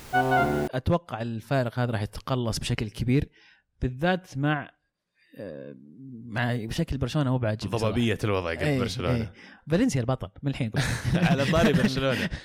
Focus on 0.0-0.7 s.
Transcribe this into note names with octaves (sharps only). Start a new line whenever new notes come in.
C3 F#5
F#5
D2 F5